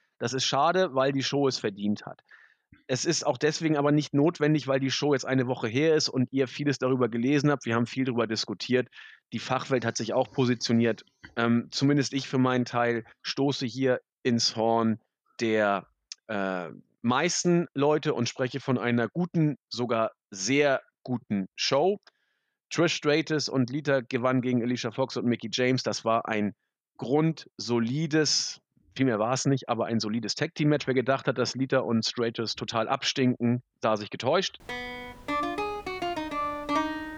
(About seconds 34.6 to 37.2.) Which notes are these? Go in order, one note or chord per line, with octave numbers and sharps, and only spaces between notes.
B3
D4
F4
G#4
F#4
F4
D#4
D4
D4
D#4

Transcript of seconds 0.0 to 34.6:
Das ist schade, weil die Show es verdient hat. Es ist auch deswegen aber nicht notwendig, weil die Show jetzt eine Woche her ist und ihr vieles darüber gelesen habt. Wir haben viel darüber diskutiert. Die Fachwelt hat sich auch positioniert. Ähm, zumindest ich für meinen Teil stoße hier ins Horn der äh, meisten Leute und spreche von einer guten, sogar sehr guten Show. Trish Stratus und Lita gewannen gegen Alicia Fox und Mickey James. Das war ein grundsolides viel mehr war es nicht, aber ein solides Tag-Team-Match. Wer gedacht hat, dass Lita und Stratus total abstinken, sah sich getäuscht.